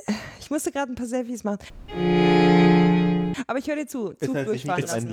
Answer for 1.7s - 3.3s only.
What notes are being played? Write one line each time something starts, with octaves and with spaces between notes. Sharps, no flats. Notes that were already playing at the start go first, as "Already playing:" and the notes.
D3 F3 G#4